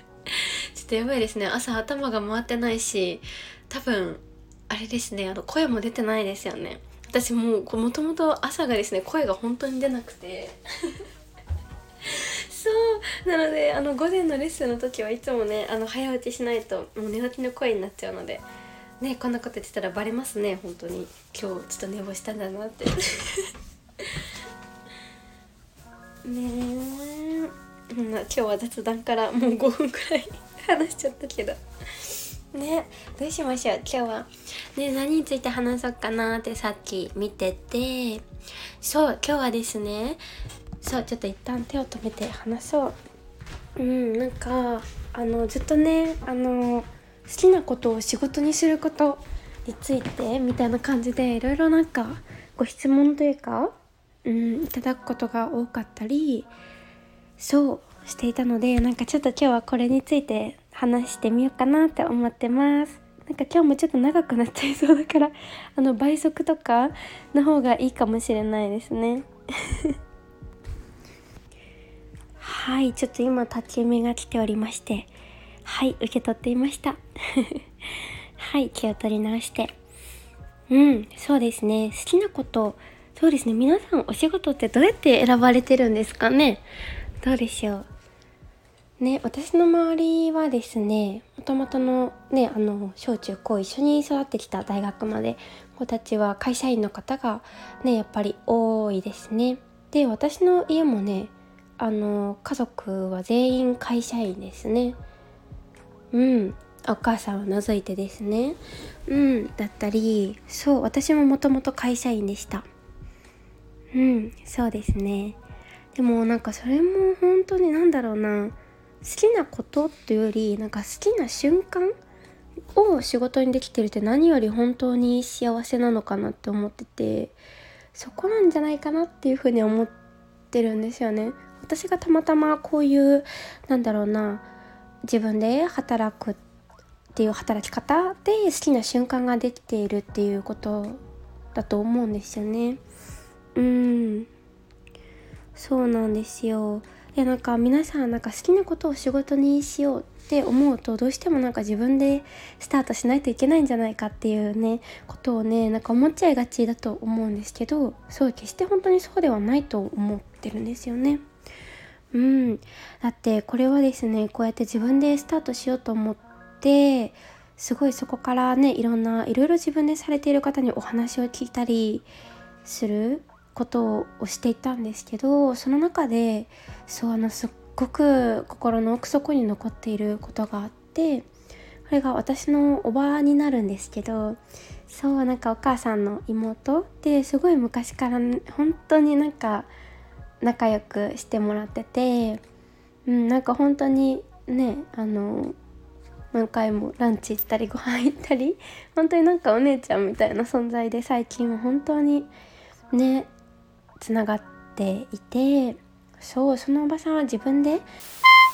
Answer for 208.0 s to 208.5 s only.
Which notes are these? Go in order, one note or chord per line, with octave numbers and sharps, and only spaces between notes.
C6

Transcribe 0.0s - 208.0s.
ちょっとやばいですね。朝頭が回ってないし多分あれですね。あの声も出てないですよね。私もうもともと朝がですね声が本当に出なくて。そう。なのであの午前のレッスンの時はいつもねあの早打ちしないともう寝起きの声になっちゃうのでねこんなこと言ってたらバレますね本当に。今日ちょっと寝坊したんだなって。ねえ、 ん、今日は雑談からもう5分くらい 話しちゃったけど。ねどうしましょう？今日はね何について話そうかなってさっき見てて。そう今日はですねそうちょっと一旦手を止めて話そう。うんなんかあのずっとねあの好きなことを仕事にすることについてみたいな感じでいろいろなんかご質問というか、うん、いただくことが多かったりそうしていたのでなんかちょっと今日はこれについて話してみようかなって思ってます。なんか今日もちょっと長くなっちゃいそうだからあの倍速とかの方がいいかもしれないですね。はいちょっと今立ち読みが来ておりましてはい受け取っていました。はい気を取り直して。うんそうですね。好きなことそうですね。皆さんお仕事ってどうやって選ばれてるんですかね？どうでしょう？ね私の周りはですねもともとのねあの小中高一緒に育ってきた大学まで子たちは会社員の方がねやっぱり多いですね。で私の家もねあの家族は全員会社員ですね。うんお母さんを除いてですね。うんだったりそう私ももともと会社員でした。うんそうですね。でもなんかそれも本当に何だろうな。好きなことっていうよりなんか好きな瞬間を仕事にできてるって何より本当に幸せなのかなって思っててそこなんじゃないかなっていうふうに思ってるんですよね。私がたまたまこういうなんだろうな自分で働くっていう働き方で好きな瞬間ができているっていうことだと思うんですよね。うん。そうなんですよ。でなんか皆さんなんか好きなことを仕事にしようって思うとどうしてもなんか自分でスタートしないといけないんじゃないかっていうねことをねなんか思っちゃいがちだと思うんですけどそう決して本当にそうではないと思ってるんですよね。うん、だってこれはですねこうやって自分でスタートしようと思ってすごいそこからねいろんないろいろ自分でされている方にお話を聞いたりすることをしていたんですけどその中でそうあのすっごく心の奥底に残っていることがあってこれが私のおばになるんですけどそうなんかお母さんの妹ですごい昔から本当になんか仲良くしてもらってて、うん、なんか本当にねあの何回もランチ行ったりご飯行ったり本当になんかお姉ちゃんみたいな存在で最近は本当にねつながっていてそうそのおばさんは自分で